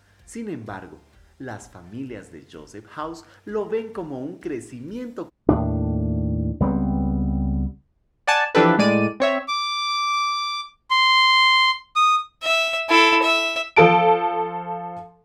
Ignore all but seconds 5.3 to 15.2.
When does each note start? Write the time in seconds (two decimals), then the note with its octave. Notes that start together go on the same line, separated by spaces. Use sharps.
5.49 D#2 A2 D4
6.60 C#2 G3 B3 C4
8.27 D5 F#5 G#5 A5
8.55 E3 F3 D4 G4 A4 B4
8.78 A2 G#3 D5 D#7
9.20 C4 C#5 E5
9.48 D6
10.91 C6
11.96 D#6
12.44 E5
12.89 E4 A4
13.23 E5
13.76 F3 A4 A5 D7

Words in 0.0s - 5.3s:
Sin embargo, las familias de Joseph House lo ven como un crecimiento